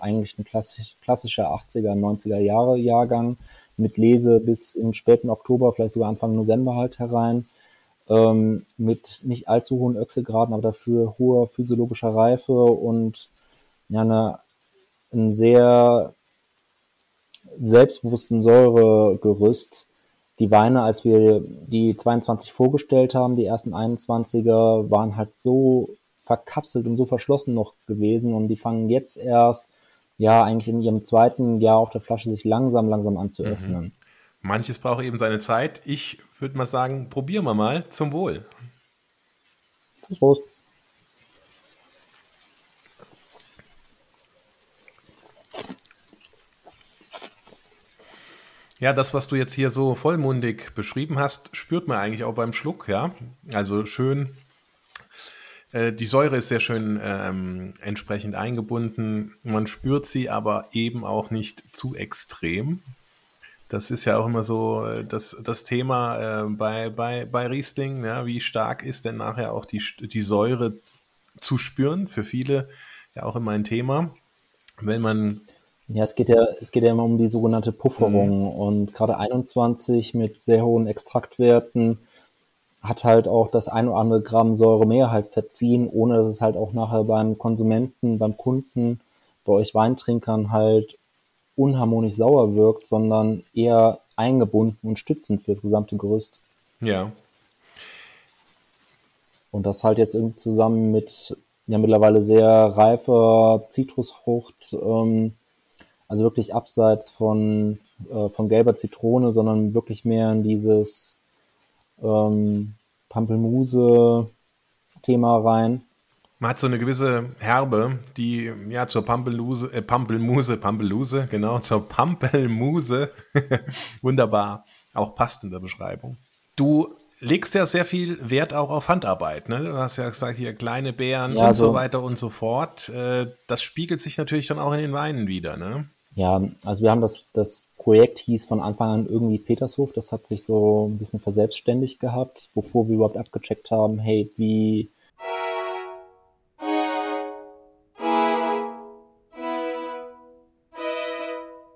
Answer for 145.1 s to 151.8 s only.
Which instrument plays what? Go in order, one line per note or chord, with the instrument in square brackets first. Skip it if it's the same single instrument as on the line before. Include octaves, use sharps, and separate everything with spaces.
[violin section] F#4 A#4 E5 G#5
D#4 G#4 C#5 F#5
A#3 E4 G#4 B4
B3 E4 B4
E4 B4 D#5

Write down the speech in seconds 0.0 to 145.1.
Eigentlich ein klassisch, klassischer 80er, 90er Jahre Jahrgang mit Lese bis in späten Oktober, vielleicht sogar Anfang November halt herein. Ähm, mit nicht allzu hohen Öchselgraden, aber dafür hoher physiologischer Reife und ja, eine, ein sehr selbstbewussten Säuregerüst, die Weine, als wir die 22 vorgestellt haben, die ersten 21er, waren halt so verkapselt und so verschlossen noch gewesen und die fangen jetzt erst, ja, eigentlich in ihrem zweiten Jahr auf der Flasche sich langsam, langsam an zu mhm. öffnen. Mhm. Manches braucht eben seine Zeit. Ich würde mal sagen, probieren wir mal zum Wohl. Prost. Ja, das, was du jetzt hier so vollmundig beschrieben hast, spürt man eigentlich auch beim Schluck, ja. Also schön, äh, die Säure ist sehr schön ähm, entsprechend eingebunden. Man spürt sie aber eben auch nicht zu extrem. Das ist ja auch immer so äh, das, das Thema äh, bei, bei, bei Riesling. Ja, wie stark ist denn nachher auch die, die Säure zu spüren? Für viele ja auch immer ein Thema. Wenn man ja, es geht ja, es geht ja immer um die sogenannte Pufferung mhm. und gerade 21 mit sehr hohen Extraktwerten hat halt auch das ein oder andere Gramm Säure mehr halt verziehen, ohne dass es halt auch nachher beim Konsumenten, beim Kunden, bei euch Weintrinkern halt unharmonisch sauer wirkt, sondern eher eingebunden und stützend für das gesamte Gerüst. Ja. Und das halt jetzt irgendwie zusammen mit ja mittlerweile sehr reifer Zitrusfrucht, ähm, also wirklich abseits von, äh, von gelber Zitrone, sondern wirklich mehr in dieses ähm, Pampelmuse-Thema rein. Man hat so eine gewisse Herbe, die ja zur Pampelmuse, äh, Pampelmuse, Pampelmuse, genau, zur Pampelmuse wunderbar auch passt in der Beschreibung. Du legst ja sehr viel Wert auch auf Handarbeit. Ne? Du hast ja gesagt, hier kleine Bären ja, und so, so weiter und so fort. Äh, das spiegelt sich natürlich dann auch in den Weinen wieder. Ne? Ja, also wir haben das, das Projekt hieß von Anfang an irgendwie Petershof. Das hat sich so ein bisschen verselbstständigt gehabt, bevor wir überhaupt abgecheckt haben, hey, wie,